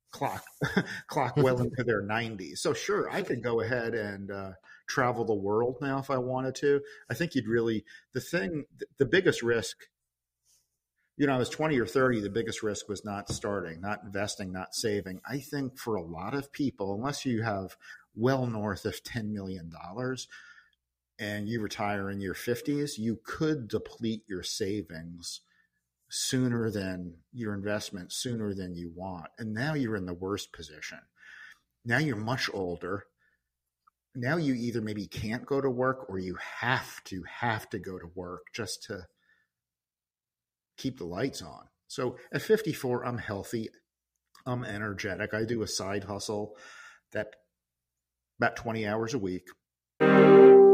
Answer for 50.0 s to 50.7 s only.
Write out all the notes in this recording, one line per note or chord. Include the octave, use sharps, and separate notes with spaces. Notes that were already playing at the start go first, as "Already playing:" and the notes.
Already playing: D#3 G3 C4
G4